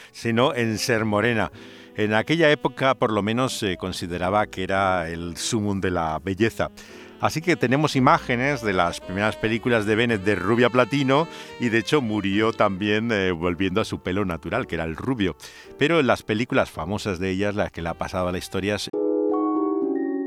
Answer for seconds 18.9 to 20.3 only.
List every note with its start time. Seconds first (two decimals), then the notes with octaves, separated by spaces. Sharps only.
18.93 D#4 F4 G#4 B4
19.30 D#4 F#5 C#6
19.55 E4 G4
19.82 C#4 D4 F#4
19.96 A#6